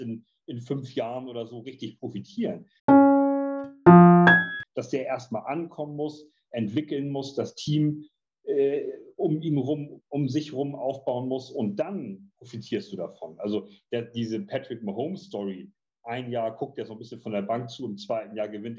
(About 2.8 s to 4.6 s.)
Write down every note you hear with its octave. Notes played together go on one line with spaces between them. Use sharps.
C#4
F3
G#6